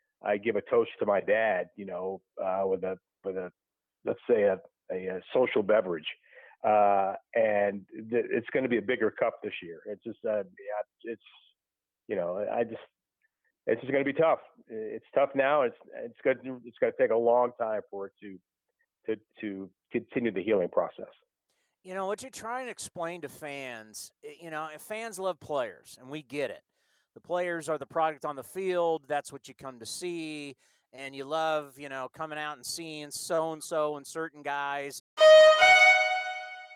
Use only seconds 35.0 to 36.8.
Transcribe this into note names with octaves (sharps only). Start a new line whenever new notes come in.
D#5
F#5